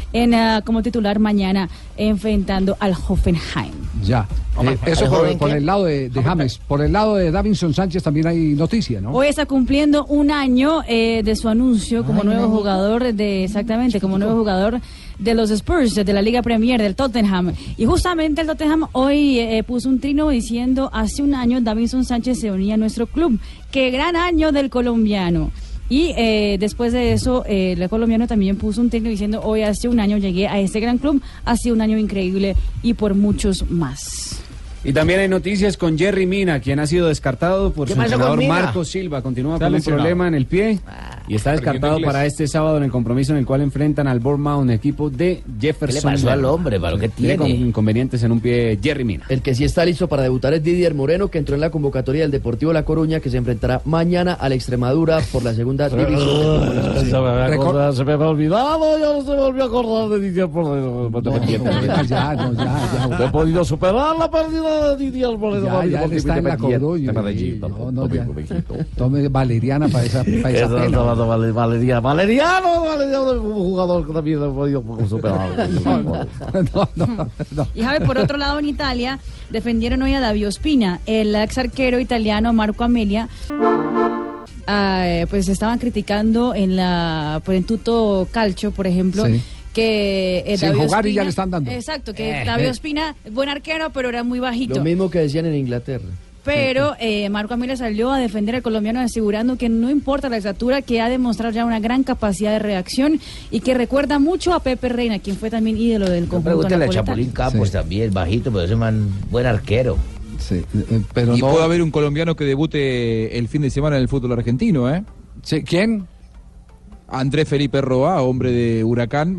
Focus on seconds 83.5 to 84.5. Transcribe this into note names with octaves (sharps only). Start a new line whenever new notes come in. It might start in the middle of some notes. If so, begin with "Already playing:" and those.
Already playing: D4
A#3 F4 A4
D#3
A#3 F4 A4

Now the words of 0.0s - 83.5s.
en ah, como titular mañana enfrentando al Hoffenheim. Ya. Eh, eso ¿el por, por el lado de, de James. Por el lado de Davinson Sánchez también hay noticia, ¿no? Hoy está cumpliendo un año eh, de su anuncio como Ay, nuevo jugador de exactamente como nuevo jugador de los Spurs de la Liga Premier del Tottenham. Y justamente el Tottenham hoy eh, puso un trino diciendo hace un año Davinson Sánchez se unía a nuestro club. Qué gran año del colombiano y eh, después de eso eh, el colombiano también puso un trino diciendo hoy hace un año llegué a este gran club ha sido un año increíble y por muchos más Y también hay noticias con Jerry Mina, quien ha sido descartado por ¿Qué su entrenador? Marco Silva. Continúa Está con un lesionado. problema en el pie y está descartado para este sábado en el compromiso en el cual enfrentan al Bournemouth, un equipo de Jefferson. pasó al hombre, Pablo? ¿Qué Tiene tiene? con- inconvenientes en un pie Jerry Mina. El que sí está listo para debutar es Didier Moreno, que entró en la convocatoria del Deportivo La Coruña, que se enfrentará mañana a la Extremadura por la segunda división. Se me había acordado, se me había olvidado, ya no se me volvió a acordar de Didier Moreno. ya, ya, no, ya, ya. No he podido superar la pérdida Didier Moreno. Ya, ya él está en la Coruña. No, no, ya. Tome valeriana para esa, para esa pena. no, no, Vale- Valeriano, Valeriano, Valeriano, un jugador que también he podido superar. Y Javi, por otro lado, en Italia defendieron hoy a Davio Ospina, el ex arquero italiano Marco Amelia.